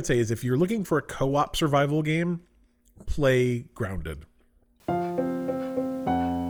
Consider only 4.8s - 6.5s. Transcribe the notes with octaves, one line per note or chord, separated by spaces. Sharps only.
F3 F5
C4
C4
C4
F2 F#5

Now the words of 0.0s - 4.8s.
would say is if you're looking for a co-op survival game, play Grounded.